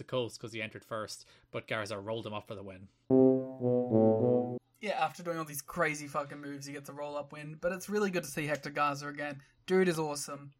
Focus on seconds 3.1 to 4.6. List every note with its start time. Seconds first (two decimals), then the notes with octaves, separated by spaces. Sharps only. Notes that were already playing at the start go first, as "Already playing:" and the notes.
Already playing: C3
3.61 B2
3.90 A2
4.20 B2